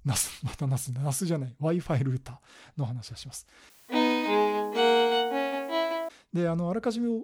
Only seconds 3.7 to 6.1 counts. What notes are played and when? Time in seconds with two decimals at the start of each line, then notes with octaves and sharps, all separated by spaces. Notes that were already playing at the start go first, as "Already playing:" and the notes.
3.90 B3 D#4
4.27 G#3
4.73 A#3 F#5
5.31 C#4
5.69 E4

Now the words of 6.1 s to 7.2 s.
で、あの、あらかじめ